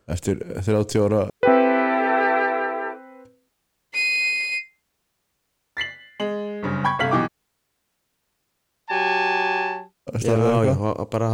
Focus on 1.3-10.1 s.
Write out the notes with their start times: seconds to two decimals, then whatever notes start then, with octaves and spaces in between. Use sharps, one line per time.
1.43 C4 E4 G4 A4 B4
3.94 C7 D#7
5.77 A6 B6 C7 F#7
6.20 G#3 F#7
6.63 F#1 G2 C#3
6.84 G5 B5 C#6 G#6
6.99 G1 C3 A3 F5 B6 F#7
7.11 B1 B2 E3 G4 D6
8.90 F#3 G4 G#5 A5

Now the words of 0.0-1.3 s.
Eftir 30 ára